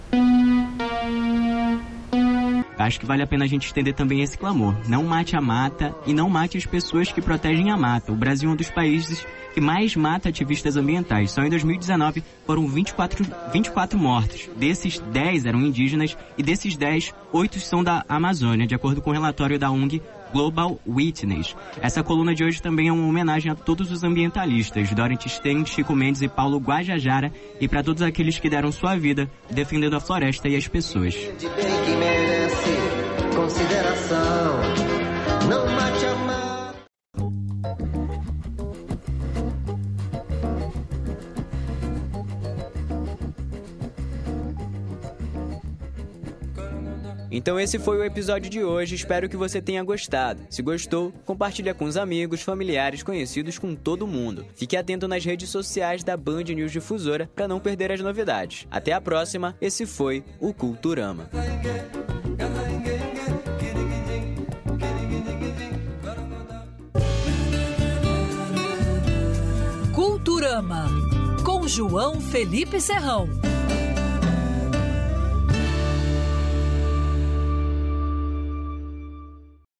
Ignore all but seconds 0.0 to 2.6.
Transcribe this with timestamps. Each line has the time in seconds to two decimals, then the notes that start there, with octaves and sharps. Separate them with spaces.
0.13 B3
0.79 A#3
2.13 B3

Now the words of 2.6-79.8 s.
Acho que vale a pena a gente estender também esse clamor. Não mate a mata e não mate as pessoas que protegem a mata. O Brasil é um dos países que mais mata ativistas ambientais. Só em 2019 foram 24, 24 mortos. Desses 10 eram indígenas e desses 10, 8 são da Amazônia, de acordo com o relatório da ONG Global Witness. Essa coluna de hoje também é uma homenagem a todos os ambientalistas, Dorothy Stein, Chico Mendes e Paulo Guajajara, e para todos aqueles que deram sua vida defendendo a floresta e as pessoas. consideração, Então esse foi o episódio de hoje, espero que você tenha gostado. Se gostou, compartilha com os amigos, familiares, conhecidos, com todo mundo. Fique atento nas redes sociais da Band News Difusora para não perder as novidades. Até a próxima, esse foi o Culturama. Culturama com João Felipe Serrão.